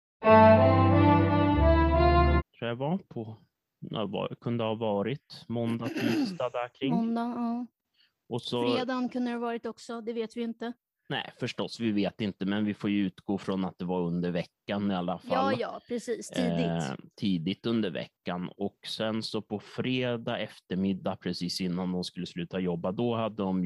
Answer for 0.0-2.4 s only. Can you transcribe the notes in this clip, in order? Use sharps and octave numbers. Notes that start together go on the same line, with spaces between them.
G2 E3 A3
C4
D4
D4
D2 C3 E3 E4
F4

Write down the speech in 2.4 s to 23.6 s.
tror jag var, på kunde ha varit måndag, tisdag där kring. Måndag, ja. Och så, Fredagen kunde det ha varit också, det vet vi inte. Nej, förstås, vi vet inte, men vi får ju utgå från att det var under veckan veckan i alla fall. Ja, ja, precis. Tidigt. Eh, tidigt under veckan. Och sen så på fredag eftermiddag, precis innan de skulle sluta jobba, då hade de